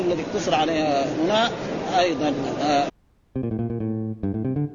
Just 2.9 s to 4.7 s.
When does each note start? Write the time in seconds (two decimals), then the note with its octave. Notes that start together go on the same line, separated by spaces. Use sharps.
3.36 C3
3.43 A#2
3.51 A2
3.59 A#2
3.70 A#2
3.80 A2
4.23 G2
4.34 A2
4.45 C3
4.56 D3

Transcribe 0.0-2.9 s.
الذي اقتصر عليه هنا أيضا آه